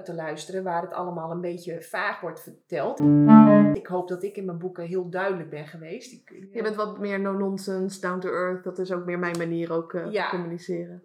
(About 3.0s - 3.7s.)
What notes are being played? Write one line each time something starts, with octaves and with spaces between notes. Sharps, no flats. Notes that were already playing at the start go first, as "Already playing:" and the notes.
Already playing: D3
A3
G#3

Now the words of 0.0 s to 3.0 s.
te luisteren, waar het allemaal een beetje vaag wordt verteld.